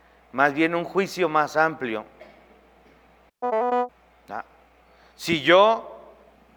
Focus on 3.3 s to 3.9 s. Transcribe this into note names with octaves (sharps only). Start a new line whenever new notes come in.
B3
A3
B3
B3